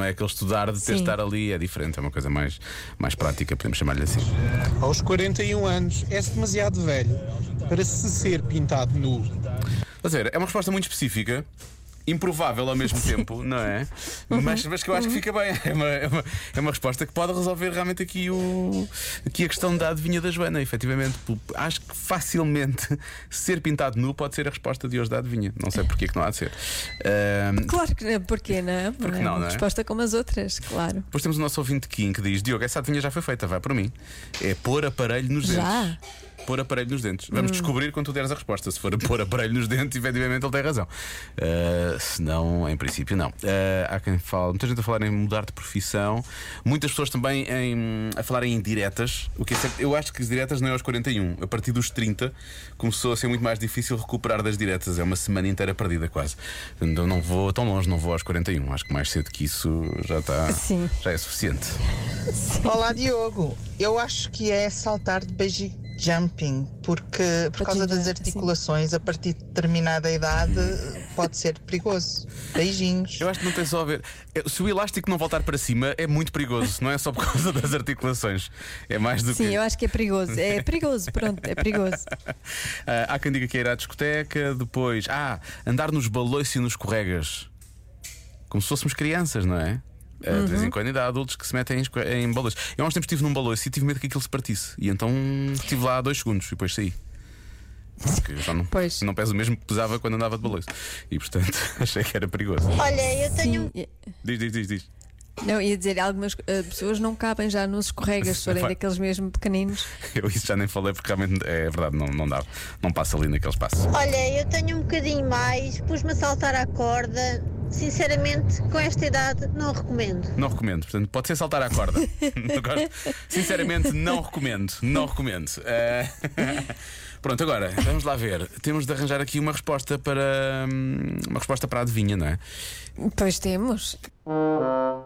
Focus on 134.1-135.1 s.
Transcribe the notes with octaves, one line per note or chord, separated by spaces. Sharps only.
D#3
C3